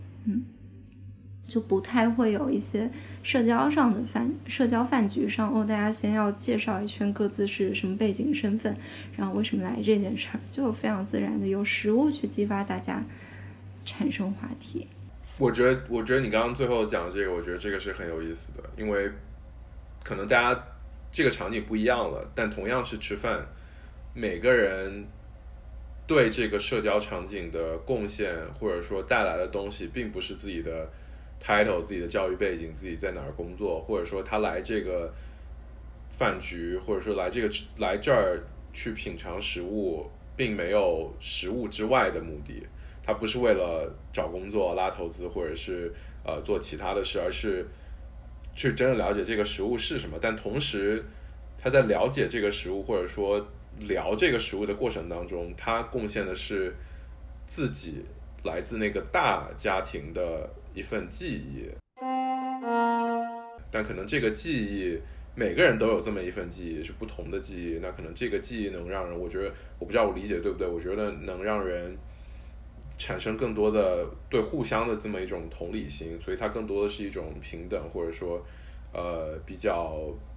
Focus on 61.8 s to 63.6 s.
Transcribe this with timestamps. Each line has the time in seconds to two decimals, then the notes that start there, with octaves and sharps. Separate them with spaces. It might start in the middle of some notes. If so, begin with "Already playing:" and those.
62.00 C4
62.64 A#3